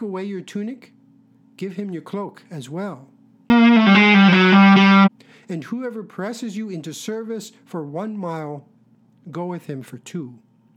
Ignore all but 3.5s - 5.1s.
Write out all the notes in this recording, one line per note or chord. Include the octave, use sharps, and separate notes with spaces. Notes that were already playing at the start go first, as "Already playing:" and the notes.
Already playing: A#3
A3
G3
G#3
G3
F3
F#3
G3
G3